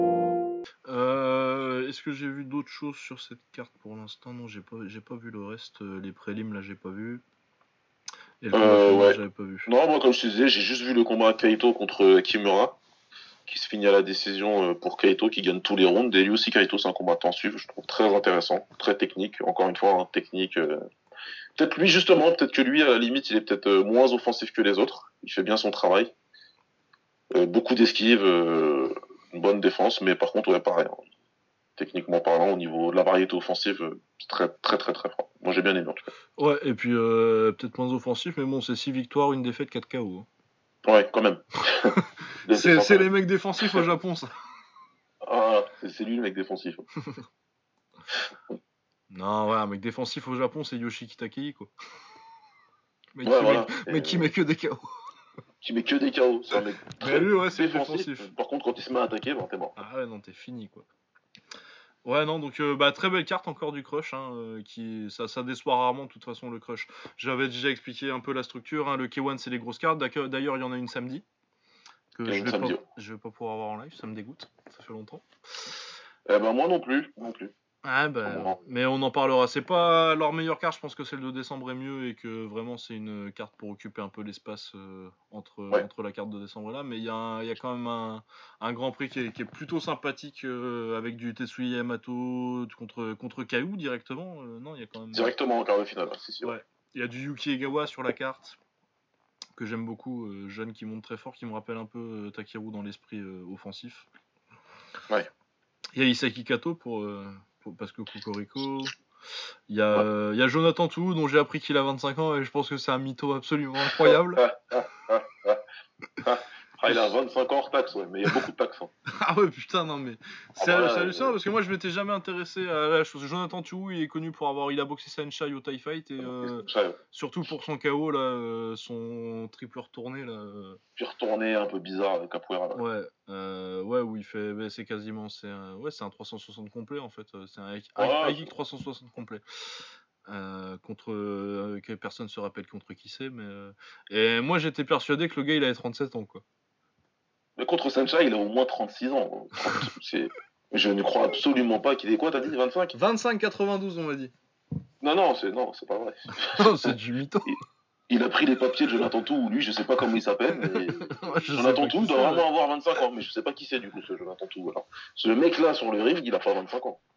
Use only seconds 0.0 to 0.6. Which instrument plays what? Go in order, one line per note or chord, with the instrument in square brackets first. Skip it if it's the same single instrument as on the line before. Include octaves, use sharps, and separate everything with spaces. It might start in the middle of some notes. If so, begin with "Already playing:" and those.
Already playing: [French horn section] G2 F3 A#3 F4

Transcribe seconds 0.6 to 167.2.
Euh, Est-ce que j'ai vu d'autres choses sur cette carte pour l'instant? Non, j'ai pas, j'ai pas vu le reste. Les prélims, là, j'ai pas vu. Et le combat Euh, final, ouais. j'avais pas vu. Non, moi, comme je te disais, j'ai juste vu le combat Kaito contre Kimura, qui se finit à la décision euh, pour Kaito, qui gagne tous les rounds. Et lui aussi, Kaito, c'est un combattant suivre, je trouve très intéressant, très technique. Encore une fois, hein, technique. euh, Peut-être lui, justement, peut-être que lui, à la limite, il est peut-être euh, moins offensif que les autres. Il fait bien son travail. Euh, beaucoup d'esquives, euh, une bonne défense, mais par contre, ouais, pareil. hein. Techniquement parlant, au niveau de la variété offensive, euh, c'est très, très, très, très fort. Moi, j'ai bien aimé, en tout cas. Ouais, et puis euh, peut-être moins offensif, mais bon, c'est 6 victoires, une défaite, 4 KO. Ouais, quand même. C'est c'est les mecs défensifs au Japon, ça. Ah, c'est lui le mec défensif. Non, ouais, un mec défensif au Japon, c'est Yoshiki Takei, quoi. Mec, Ouais, qui, voilà. met, mec qui met que des KO. Qui met que des KO. C'est un mec Mais très lui, ouais, défensif. défensif. Par contre, quand il se met à attaquer, t'es mort. Ah ouais, non, t'es fini, quoi. Ouais, non, donc euh, bah, très belle carte encore du Crush, hein, euh, qui, ça, ça déçoit rarement de toute façon le Crush. J'avais déjà expliqué un peu la structure, hein, le K1 c'est les grosses cartes, d'ailleurs il y en a une samedi, que je vais, pas, je vais pas pouvoir avoir en live, ça me dégoûte, ça fait longtemps. Eh ben, moi non plus. Non plus. Ah bah, Comment mais on en parlera. C'est pas leur meilleure carte, je pense que celle de décembre est mieux et que vraiment c'est une carte pour occuper un peu l'espace euh, entre, Ouais. entre la carte de décembre et là. Mais il y, a un- il y a quand même un, un grand prix qui est, qui est plutôt sympathique euh, avec du Tetsuya Yamato contre, contre Kaou directement. Euh, non, il y a quand même. Directement en quart de finale. Si, ouais. Ouais. Il y a du Yuki Egawa sur la carte que j'aime beaucoup, jeune qui monte très fort, qui me rappelle un peu Takeru dans l'esprit offensif. Ouais. Il y a Isaki Kato pour- parce que Cocorico. Il y, a, euh, il y a Jonathan Tou dont j'ai appris qu'il a 25 ans et je pense que c'est un mytho absolument incroyable. Ah, il a 25 ans hors taxe, ouais, mais il y a beaucoup de taxes. hein. ah ouais putain non mais c'est Ah bah, hallucinant euh, parce que moi je m'étais jamais intéressé à la chose. Jonathan Tou il est connu pour avoir il a boxé Sanchai au Thai Fight et euh, Ça, surtout pour son KO là, euh, son triple retourné là. euh, puis retourné un peu bizarre avec Capoeira. là. Ouais, euh, ouais, où il fait, bah, c'est quasiment, c'est un, ouais, c'est un 360 complet en fait, euh, c'est un high, kick 360 complet. Euh, contre euh, personne se rappelle contre qui c'est, mais euh, et moi j'étais persuadé que le gars il avait 37 ans quoi. Mais contre Sanchai, il a au moins 36 ans. Je ne crois absolument pas qu'il est quoi, t'as dit 25 25,92 on m'a dit. Non, non, c'est non, c'est pas vrai. C'est du mytho. Il a pris les papiers de Jonathan Tout, ou lui, je sais pas comment il s'appelle, mais Jonathan Tout doit vraiment avoir 25 ans, mais je sais pas qui c'est du coup, ce Jonathan Tout. Alors, ce mec-là sur le ring, il a pas 25 ans.